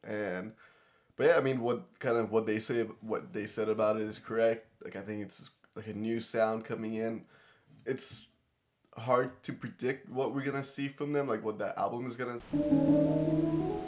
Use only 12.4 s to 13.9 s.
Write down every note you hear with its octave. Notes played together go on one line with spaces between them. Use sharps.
D#3 D4
C#4
D4
D#4
E4
E4
F#4
G#4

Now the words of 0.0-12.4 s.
And but yeah, I mean, what kind of what they say, what they said about it is correct. Like I think it's like a new sound coming in. It's hard to predict what we're gonna see from them, like what that album is gonna